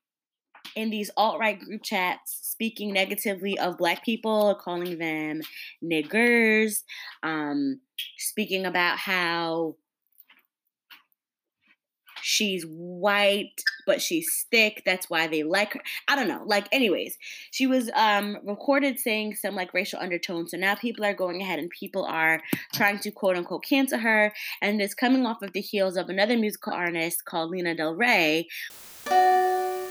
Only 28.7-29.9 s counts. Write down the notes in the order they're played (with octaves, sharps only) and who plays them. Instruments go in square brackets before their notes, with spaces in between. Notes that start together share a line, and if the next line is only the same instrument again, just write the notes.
[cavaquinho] F#4 D5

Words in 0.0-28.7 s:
in these alt right group chats speaking negatively of black people, calling them niggers, um, speaking about how she's white but she's thick. That's why they like her. I don't know. Like anyways she was um recorded saying some like racial undertones. So now people are going ahead and people are trying to quote unquote cancel her. And it's coming off of the heels of another musical artist called Lana Del Rey